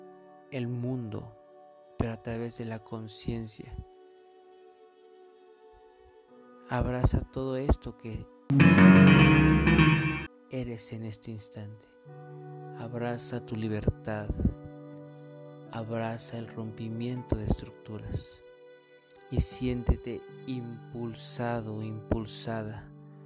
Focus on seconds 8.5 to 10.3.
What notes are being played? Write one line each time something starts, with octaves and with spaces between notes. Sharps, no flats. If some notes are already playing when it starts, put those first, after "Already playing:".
Already playing: C#3
F#2 E3
F#2 F#3
C#3 E3
D#3
C#2
D#3
C#2
C#2
C#2 E3
D#3